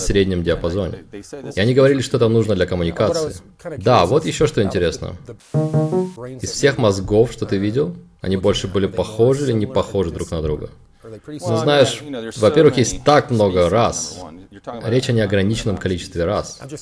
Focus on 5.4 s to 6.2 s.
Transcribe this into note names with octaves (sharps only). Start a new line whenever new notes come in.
D#3
D#3
F#3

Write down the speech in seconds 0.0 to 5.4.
среднем диапазоне. И они говорили, что это нужно для коммуникации. Да, вот еще что интересно.